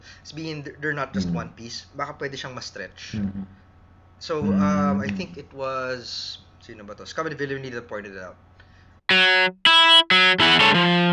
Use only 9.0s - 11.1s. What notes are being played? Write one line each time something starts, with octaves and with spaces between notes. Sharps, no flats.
F#3
E4
F#3
E2 E4 G#4 F#5
D3 G#3 A4 C#5
F3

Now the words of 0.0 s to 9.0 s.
it's being they're not just Mm. one piece, baka pwede siyang ma-stretch. Mhm. So, um, I Mm. think it was, sino ba to? Scum and Villainy that pointed it out